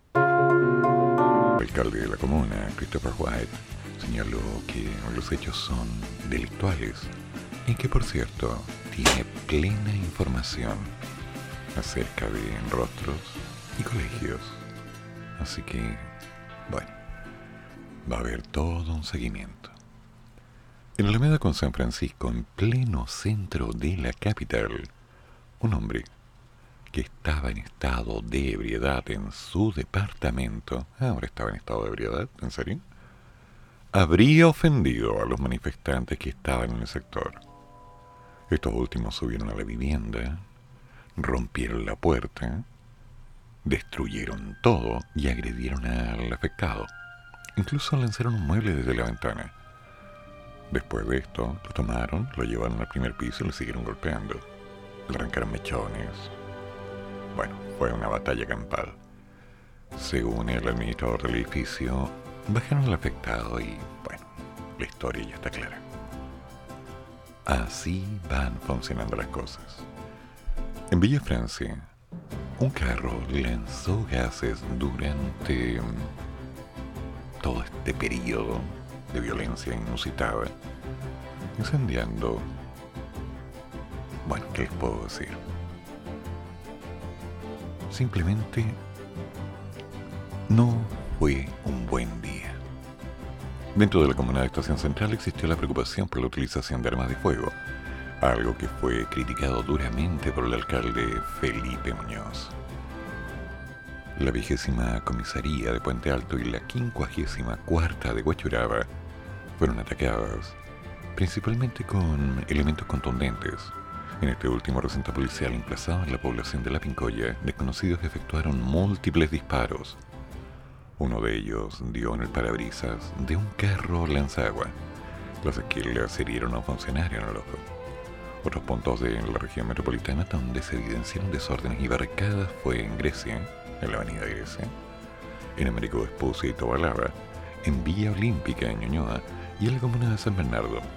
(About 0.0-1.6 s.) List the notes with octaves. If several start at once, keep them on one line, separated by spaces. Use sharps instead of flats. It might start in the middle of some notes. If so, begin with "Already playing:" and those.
C#3 F4
C#3
F4
B2
C#3 F4
C#3
B2 D4
A2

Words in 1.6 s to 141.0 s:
alcalde de la comuna, Christopher White, señaló que los hechos son delictuales y que, por cierto, tiene plena información acerca de rostros y colegios. Así que, va a haber todo un seguimiento. En la Alameda con San Francisco, en pleno centro de la capital, un hombre que estaba en estado de ebriedad en su departamento, ahora estaba en estado de ebriedad, ¿en serio? Habría ofendido a los manifestantes que estaban en el sector. Estos últimos subieron a la vivienda, rompieron la puerta, destruyeron todo y agredieron al afectado. Incluso lanzaron un mueble desde la ventana. Después de esto, lo tomaron, lo llevaron al primer piso y le siguieron golpeando. Le arrancaron mechones, bueno, fue una batalla campal. Según el administrador del edificio, bajaron al afectado y, bueno, la historia ya está clara. Así van funcionando las cosas. En Villa Francia, un carro lanzó gases durante todo este periodo de violencia inusitada, incendiando... Bueno, ¿qué les puedo decir? Simplemente no fue un buen día. Dentro de la comunidad de Estación Central existió la preocupación por la utilización de armas de fuego, algo que fue criticado duramente por el alcalde Felipe Muñoz. La vigésima comisaría de Puente Alto y la quincuagésima cuarta de Huachuraba fueron atacadas, principalmente con elementos contundentes, en este último recinto policial emplazado en la población de La Pincoya, desconocidos efectuaron múltiples disparos. Uno de ellos dio en el parabrisas de un carro lanzagua. Las esquilas hirieron a un funcionario en el ojo. Otros puntos de la región metropolitana donde se evidenciaron desórdenes y barricadas fue en Grecia, en la avenida Grecia, en Américo Vespucio y Tobalaba, en Villa Olímpica en Ñuñoa y en la comuna de San Bernardo,